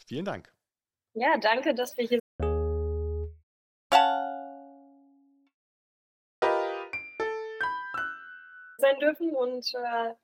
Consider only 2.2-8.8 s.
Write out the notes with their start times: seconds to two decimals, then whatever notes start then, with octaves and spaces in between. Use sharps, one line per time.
2.40 D#2 G#4
3.92 C#4 F5 F#5 A5
6.42 F4 G4 A#4 B4 D#5
6.93 D7
7.20 A4
7.61 B5 G6
7.94 E6 F#6